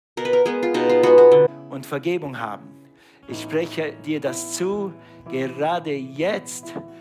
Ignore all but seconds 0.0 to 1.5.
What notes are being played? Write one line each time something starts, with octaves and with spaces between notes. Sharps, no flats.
B2 A#4
B4
A#4
G#3 B3 G#4
F4
B2 D#4
F4
G#3 B3 F#4
F#4
D3